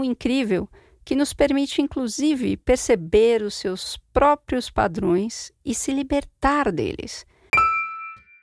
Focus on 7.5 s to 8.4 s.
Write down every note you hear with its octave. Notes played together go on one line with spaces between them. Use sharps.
E6 D7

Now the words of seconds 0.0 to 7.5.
incrível que nos permite, inclusive, perceber os seus próprios padrões e se libertar deles,